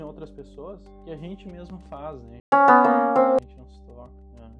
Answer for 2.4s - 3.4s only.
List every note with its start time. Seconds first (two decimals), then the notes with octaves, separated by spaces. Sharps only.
2.52 C#4
2.68 B3
2.84 A#3
3.16 C4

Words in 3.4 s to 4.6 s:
A gente não se toca. Né?